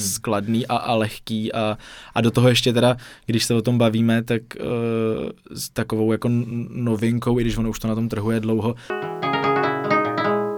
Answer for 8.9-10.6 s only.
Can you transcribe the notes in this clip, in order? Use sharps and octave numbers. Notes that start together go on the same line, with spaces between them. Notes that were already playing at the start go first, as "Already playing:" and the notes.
Already playing: G#3 F#4
E3
C#3 G#4
A#4
C#3 G#4
F#4
A#2 E4
G#3
D#4
A#2
E4
G#3